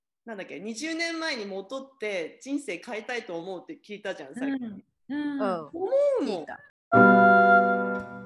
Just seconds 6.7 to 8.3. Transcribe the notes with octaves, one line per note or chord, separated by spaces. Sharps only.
B2 G3 B3 F5